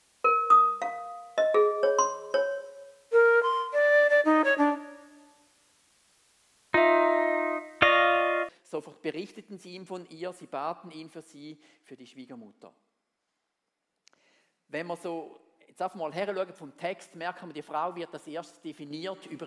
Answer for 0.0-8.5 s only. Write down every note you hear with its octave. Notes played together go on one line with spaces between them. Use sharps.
A#4
D#6
F5
D#5
G#4
C#5
C6
C#5
A#4
C6
D5
D5
D#4
C#5
D4
D#4 F4 E5
F4 D5 D#5 F5 C#6 A#6